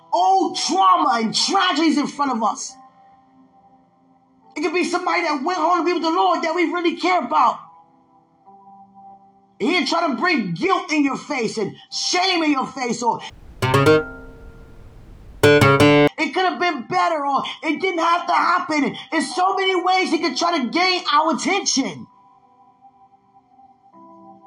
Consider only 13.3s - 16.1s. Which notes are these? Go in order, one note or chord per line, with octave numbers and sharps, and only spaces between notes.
C3
C#3
D#3
D3
C#3
D3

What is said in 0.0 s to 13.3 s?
old trauma and tragedies in front of us. It could be somebody that went home to be with the Lord that we really care about. He ain't try to bring guilt in your face and shame in your face, or